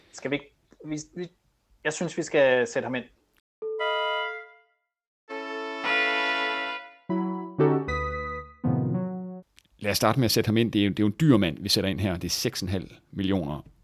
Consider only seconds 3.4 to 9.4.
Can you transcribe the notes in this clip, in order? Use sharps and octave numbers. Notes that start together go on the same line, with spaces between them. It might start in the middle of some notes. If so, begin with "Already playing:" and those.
A4
D#5 F5 B5
C#4 E4 A4
B4 F5
F#3 E4 B5
D3 C#4 D#4 F#4 G4 A4
D2 B4 D#6 B6
F#2 A2 C3 D#3 F3 B3
F#3